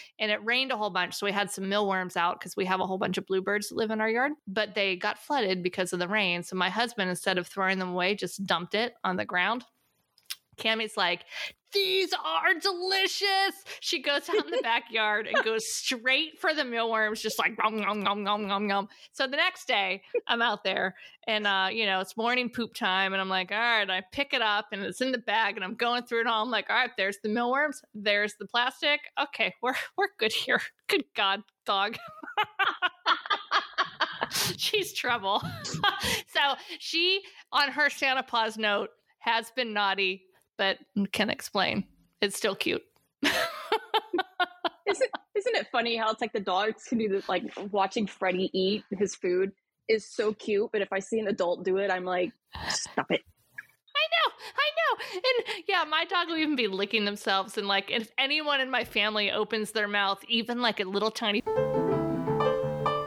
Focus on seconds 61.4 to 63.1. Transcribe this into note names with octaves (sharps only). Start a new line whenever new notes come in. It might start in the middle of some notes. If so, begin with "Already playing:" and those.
A4
D2 C5
C3 E3 A4
G4
D2 E4
C3 E3
D2 A4
D5
D3 C5
D2
D3
D5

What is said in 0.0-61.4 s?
and it rained a whole bunch. So we had some mealworms out because we have a whole bunch of bluebirds that live in our yard, but they got flooded because of the rain. So my husband, instead of throwing them away, just dumped it on the ground. Cammie's like, these are delicious. She goes out in the backyard and goes straight for the mealworms, just like nom, nom, nom, nom, nom, nom. So the next day, I'm out there and, uh, you know, it's morning poop time. And I'm like, all right, I pick it up and it's in the bag and I'm going through it all. I'm like, all right, there's the mealworms. There's the plastic. Okay, we're, we're good here. Good God, dog. She's trouble. so she, on her Santa Claus note, has been naughty but can explain. It's still cute. isn't, isn't it funny how it's like the dogs can do this, like watching Freddie eat his food is so cute, but if I see an adult do it, I'm like, stop it. I know, I know. And yeah, my dog will even be licking themselves. And like, if anyone in my family opens their mouth, even like a little tiny